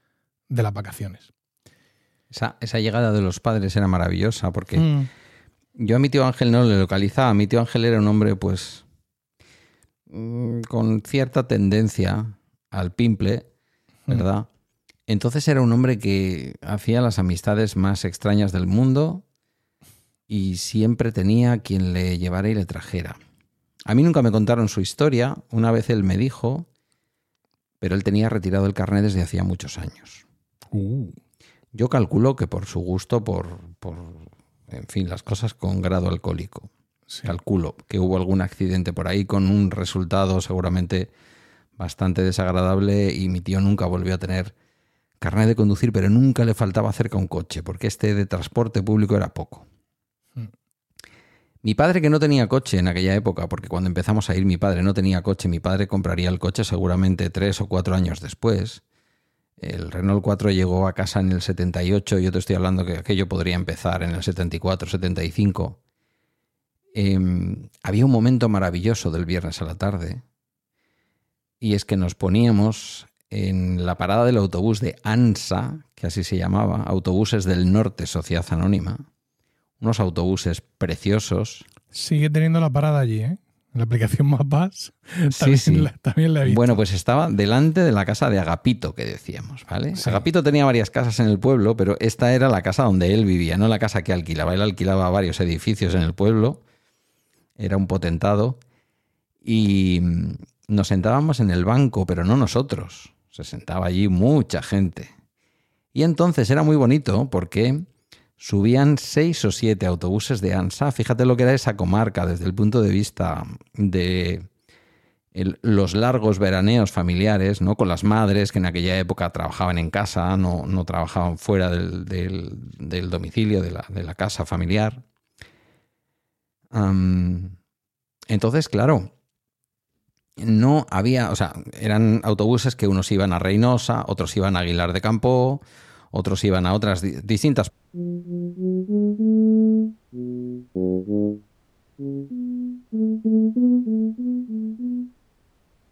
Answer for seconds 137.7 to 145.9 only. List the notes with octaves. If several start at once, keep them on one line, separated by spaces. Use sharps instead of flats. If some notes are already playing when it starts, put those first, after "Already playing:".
F3
F3
F#3
G#3
A3
B2
F#2
G#2
C#3
B3
A3
A3
B3
A3
B3
A3
B3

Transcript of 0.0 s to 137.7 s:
de las vacaciones. Esa, esa llegada de los padres era maravillosa porque mm. yo a mi tío Ángel no le localizaba. Mi tío Ángel era un hombre, pues, mm, con cierta tendencia al pimple, ¿verdad? Entonces era un hombre que hacía las amistades más extrañas del mundo y siempre tenía quien le llevara y le trajera. A mí nunca me contaron su historia, una vez él me dijo, pero él tenía retirado el carnet desde hacía muchos años. Uh. Yo calculo que por su gusto, por, por, en fin, las cosas con grado alcohólico. Calculo que hubo algún accidente por ahí con un resultado seguramente bastante desagradable y mi tío nunca volvió a tener carnet de conducir, pero nunca le faltaba cerca un coche, porque este de transporte público era poco. Mi padre que no tenía coche en aquella época, porque cuando empezamos a ir mi padre no tenía coche, mi padre compraría el coche seguramente tres o cuatro años después. El Renault 4 llegó a casa en el 78, yo te estoy hablando que aquello podría empezar en el 74, 75. Em, había un momento maravilloso del viernes a la tarde, y es que nos poníamos en la parada del autobús de ANSA, que así se llamaba, Autobuses del Norte Sociedad Anónima. Unos autobuses preciosos. Sigue teniendo la parada allí, ¿eh? La aplicación Mapas también, sí, La, también la he visto. Bueno, pues estaba delante de la casa de Agapito, que decíamos, ¿vale? Agapito tenía varias casas en el pueblo, pero esta era la casa donde él vivía, no la casa que alquilaba. Él alquilaba varios edificios en el pueblo, era un potentado, y nos sentábamos en el banco, pero no nosotros. Se sentaba allí mucha gente. Y entonces era muy bonito porque subían seis o siete autobuses de ANSA. Fíjate lo que era esa comarca desde el punto de vista de los largos veraneos familiares, ¿no? Con las madres que en aquella época trabajaban en casa, no, trabajaban fuera del, domicilio, de la, casa familiar. entonces, claro, no había, o sea, eran autobuses que unos iban a Reynosa, otros iban a Aguilar de Campo, otros iban a otras distintas